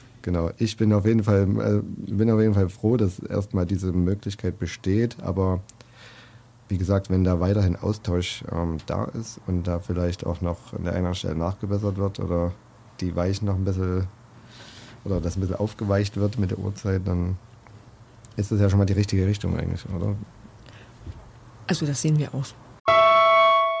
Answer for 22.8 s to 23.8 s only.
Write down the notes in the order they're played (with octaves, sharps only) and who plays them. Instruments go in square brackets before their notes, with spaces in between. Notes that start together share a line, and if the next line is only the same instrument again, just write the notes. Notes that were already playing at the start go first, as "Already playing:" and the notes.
[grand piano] E5 [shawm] C#6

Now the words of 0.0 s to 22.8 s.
genau, ich bin auf jeden Fall, äh, bin auf jeden Fall froh, dass erstmal diese Möglichkeit besteht, aber wie gesagt, wenn da weiterhin Austausch ähm, da ist und da vielleicht auch noch an der einen Stelle nachgebessert wird oder die Weichen noch ein bisschen oder das ein bisschen aufgeweicht wird mit der Uhrzeit, dann ist das ja schon mal die richtige Richtung eigentlich, oder? Also das sehen wir auch so.